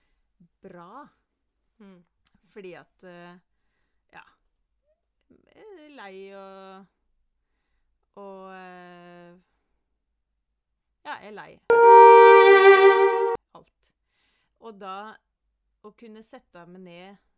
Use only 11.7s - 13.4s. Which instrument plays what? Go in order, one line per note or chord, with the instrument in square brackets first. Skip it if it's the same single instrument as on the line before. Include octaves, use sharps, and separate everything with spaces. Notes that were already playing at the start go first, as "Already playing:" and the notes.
Already playing: [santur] A#4
[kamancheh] G4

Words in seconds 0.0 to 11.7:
bra. Mm. Fordi at eh, Ja. Jeg er lei og Og eh, Ja, jeg er lei